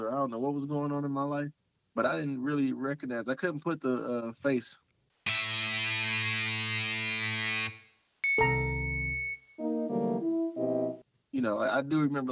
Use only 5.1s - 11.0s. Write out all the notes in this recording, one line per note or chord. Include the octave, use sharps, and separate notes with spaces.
A2 E5
C#7
C2 D#3 A4 A#5
A#3 D#4
D3 E3 F#3 G3 A3 A#3
E4
B2 F3 C4 E4 G4 D#5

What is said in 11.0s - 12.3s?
You know, I, I do remember